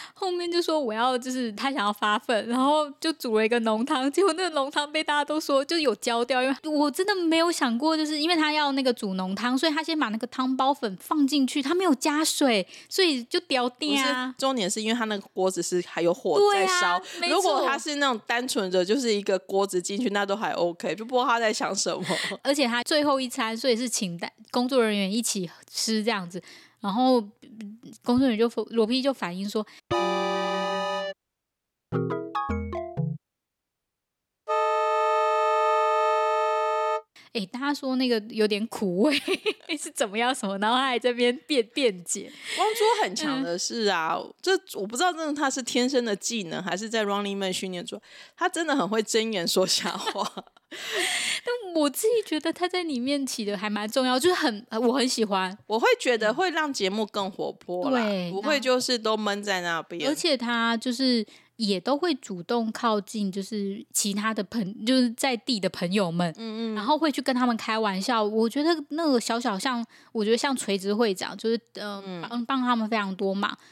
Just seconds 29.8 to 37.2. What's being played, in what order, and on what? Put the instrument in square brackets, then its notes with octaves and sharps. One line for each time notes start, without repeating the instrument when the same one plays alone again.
[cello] F#3 G4 [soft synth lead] F4 [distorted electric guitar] D5 [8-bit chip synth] G#5 B5 D#6
[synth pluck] B2 E3 C4 F#4 G#4 A#4
E4 G#4 A#4 E5
G#5 C#6 D#6 G#6
E2 G#3 A#4 C#7
F4 E5 F5
C#3 E3
[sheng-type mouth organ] A4 D#5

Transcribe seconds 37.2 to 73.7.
：“哎、欸，大家说那个有点苦味是怎么样什么？”然后他还在这边辩辩解。光洙很强的是啊，嗯、这我不知道，真的他是天生的技能，还是在 Running Man 训练出来？他真的很会睁眼说瞎话。但我自己觉得他在里面起的还蛮重要，就是很我很喜欢，我会觉得会让节目更活泼，对，不会就是都闷在那边。而且他就是。也都会主动靠近，就是其他的朋，就是在地的朋友们，嗯嗯，然后会去跟他们开玩笑。我觉得那个小小像，我觉得像垂直会长，就是呃帮帮他们非常多嘛。